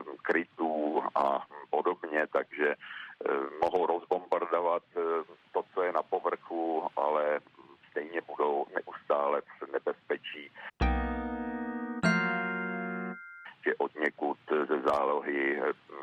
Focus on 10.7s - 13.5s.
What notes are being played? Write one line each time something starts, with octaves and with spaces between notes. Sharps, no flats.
B1 A#3 B3 D#4 G5
F3 F#3 A3 A#3 F4 F6 G6 C7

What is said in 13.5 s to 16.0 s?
že od někud ze zálohy